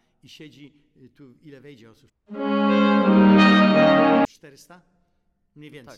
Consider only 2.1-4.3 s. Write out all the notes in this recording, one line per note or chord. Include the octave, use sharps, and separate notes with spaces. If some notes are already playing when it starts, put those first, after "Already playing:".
G#3 C#4
C5
G3 A#3 D#4
D#5
D#3 A#3 C#4 D#5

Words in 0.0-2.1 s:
i siedzi y, tu ile wejdzie osób?